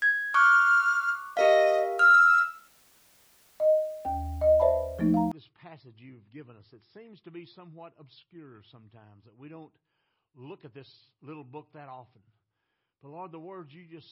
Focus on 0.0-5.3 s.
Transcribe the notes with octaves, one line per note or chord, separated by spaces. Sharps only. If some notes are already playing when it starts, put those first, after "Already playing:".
G#6
C#6 D6 F6 F#6
G4 A#4 D#5 F5
E6 F6
D#5
D#2 G5
D#5
B4 C5 D5 E5 A5 B5
F3 A3 A#3 D#4
F5 A#5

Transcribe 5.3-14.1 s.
this passage you've given us. It seems to be somewhat obscure sometimes, that we don't look at this little book that often. But Lord, the words you just